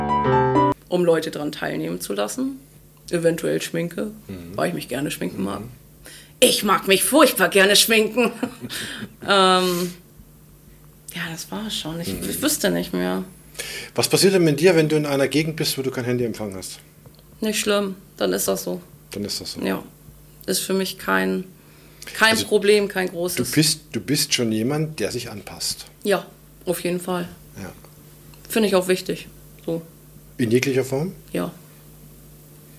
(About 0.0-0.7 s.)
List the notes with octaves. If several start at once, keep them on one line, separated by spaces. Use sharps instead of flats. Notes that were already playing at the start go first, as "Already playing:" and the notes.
Already playing: D2
B5
C3
A5
D4 B5